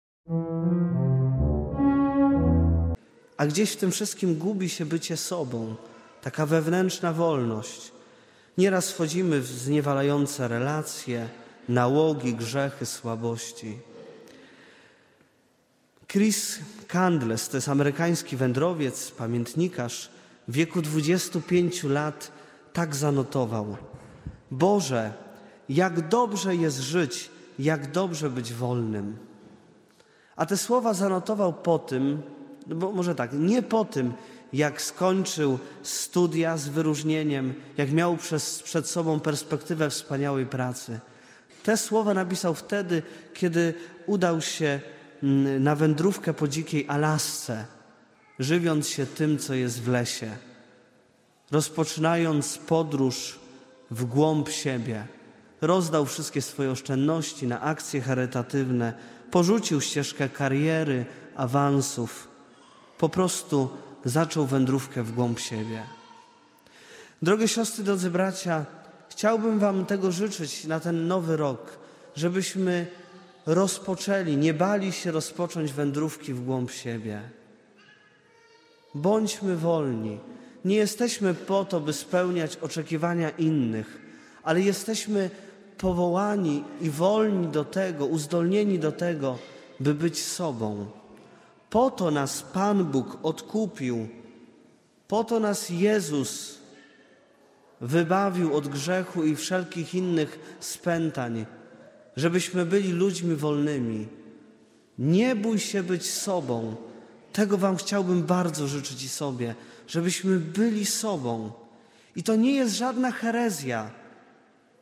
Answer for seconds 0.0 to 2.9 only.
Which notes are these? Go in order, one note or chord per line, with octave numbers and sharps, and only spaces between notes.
E3
F3
C3
D2
C#4
E2